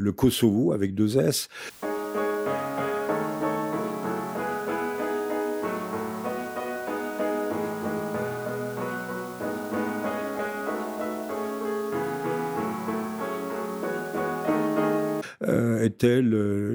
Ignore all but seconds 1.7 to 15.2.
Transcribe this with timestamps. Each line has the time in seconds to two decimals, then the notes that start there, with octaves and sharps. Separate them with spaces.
1.82 G#3 D#4 G#4 C#5
2.15 G#3 D#4 G#4 C#5
2.46 C#3 G#3 C#4 G#4 D#5
2.77 C#3 G#3 C#4 G#4 D#5
3.09 D#3 A3 D#4 A4 C#5
3.41 D#3 A3 D#4 A4 C#5
3.72 C#3 F#3 A3 E4 A4
4.03 C#3 F#3 A3 E4 A4
4.35 G#3 B3 E4 G#4 B4
4.67 G#3 B3 E4 G#4 B4
4.98 B3 D#4 G#4
5.30 B3 D#4 G#4
5.62 A2 F#3 A3
5.93 A2 F#3 A3
6.24 B3 F#4 B4 D#5
6.56 B3 F#4 B4 D#5
6.87 G#3 B3 D#4 G#4
7.19 G#3 B3 D#4 G#4
7.51 A2 E3 G#3 D#4
7.82 A2 E3 G#3 D#4
8.14 B2 G#3 B3
8.45 B2 G#3 B3
8.77 F#3 B3 F#4 B4
9.09 F#3 B3 F#4 B4
9.40 A2 G#3 B3 D#4
9.72 A2 G#3 B3 D#4
10.03 G#3 C#4 G#4 D#5
10.35 G#3 C#4 G#4 D#5
10.66 A3 D#4 F#4 B4 E5
10.98 A3 D#4 F#4 B4 E5
11.29 A3 C#4 G#4
11.61 A3 C#4 G#4
11.92 C#3 E3 B3
12.24 C#3 E3 B3
12.56 A2 F#3 A3 E4
12.87 A2 F#3 A3 E4
13.19 F#3 A3 C#4 G#4
13.50 F#3 A3 C#4 G#4
13.82 E3 G#3 B3 F#4 C#5
14.14 E3 G#3 B3 F#4 C#5
14.45 D#3 A3 D#4 G#4 D#5
14.76 D#3 A3 D#4 G#4 D#5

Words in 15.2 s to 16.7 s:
euh, était le,